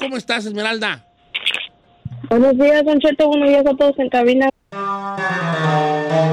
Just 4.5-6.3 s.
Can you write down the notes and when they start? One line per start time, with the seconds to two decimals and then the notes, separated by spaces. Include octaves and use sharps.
4.72 G3
5.17 F#3
5.29 F3
5.41 E3
5.52 D#3
5.64 D3
6.10 D#3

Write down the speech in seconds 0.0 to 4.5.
¿Cómo estás, Esmeralda? Buenos días, Don Cheto. Buenos días a todos en cabina.